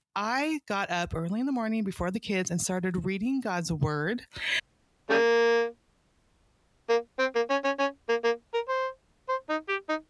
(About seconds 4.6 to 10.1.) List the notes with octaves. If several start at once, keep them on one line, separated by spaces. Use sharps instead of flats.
C#3 G3 A#3
A#3
C4
A#3
C#4
C#4
C#4
A#3
A#3
A#4
C5
C5
D#4
G4
D#4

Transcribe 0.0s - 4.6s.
I got up early in the morning before the kids and started reading God's word.